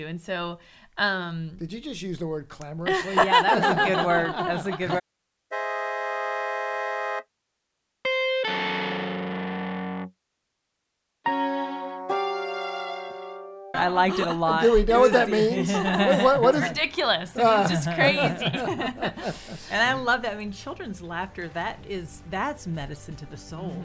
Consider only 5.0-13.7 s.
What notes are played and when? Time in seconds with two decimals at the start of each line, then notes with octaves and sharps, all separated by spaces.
5.52 G#4 C5 D#5 E5
8.05 C5
8.45 F#2 A4
11.26 F#3 C#4 A#5
12.09 G4 D5 F5